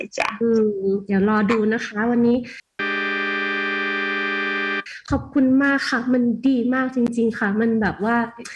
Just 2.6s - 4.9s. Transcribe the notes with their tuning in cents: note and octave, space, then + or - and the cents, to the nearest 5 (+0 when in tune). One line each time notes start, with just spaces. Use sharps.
G#3 +0 D4 +25 G4 +0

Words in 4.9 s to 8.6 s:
ขอบคุณมากค่ะ มันดีมากจริง ๆ ค่ะ มันแบบว่า